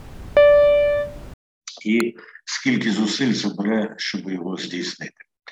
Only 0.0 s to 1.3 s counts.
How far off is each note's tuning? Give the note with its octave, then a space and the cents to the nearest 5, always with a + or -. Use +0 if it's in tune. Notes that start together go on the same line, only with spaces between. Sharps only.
D5 -15